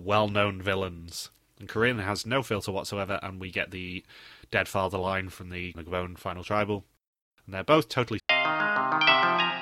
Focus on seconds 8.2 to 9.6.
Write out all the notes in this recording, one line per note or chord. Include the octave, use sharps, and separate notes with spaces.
C3 D#5 F5
D#3
G#3
C3
D#3
G5
C3 E5 F#5
F3
C3 G#5 A#5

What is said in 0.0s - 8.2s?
well known villains. And Corinne has no filter whatsoever, and we get the dead father line from the Gabon Final Tribal. And they're both totally